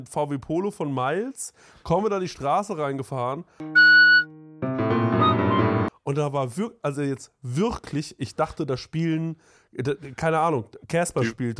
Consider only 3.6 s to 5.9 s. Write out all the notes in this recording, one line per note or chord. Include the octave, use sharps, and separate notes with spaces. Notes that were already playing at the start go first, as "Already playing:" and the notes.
Already playing: D#3
F#6
C3
A2
A#2
F#2
G2 D#6
G2
C6
A2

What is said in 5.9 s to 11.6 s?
und da war wirklich, also jetzt wirklich, ich dachte, da spielen, keine Ahnung, Casper spielt